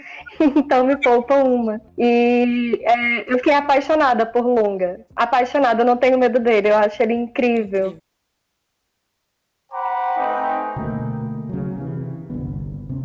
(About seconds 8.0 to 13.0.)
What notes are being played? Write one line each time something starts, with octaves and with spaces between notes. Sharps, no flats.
C5 F#5 G5 A#5 B5 D6
A3 C4 D#4 B4 G5 G#5
B2 D3 A3 A#3
C#3 F#3
C3 E3
G1 C2 D3 B3
C3 C#4